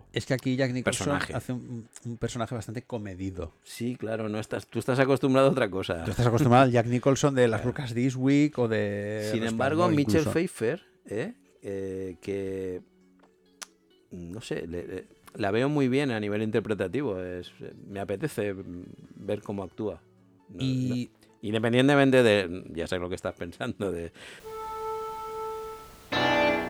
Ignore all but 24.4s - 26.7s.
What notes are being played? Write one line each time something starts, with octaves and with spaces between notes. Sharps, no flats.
A4
B1 F#2 B2 D4 E4 G#4 D5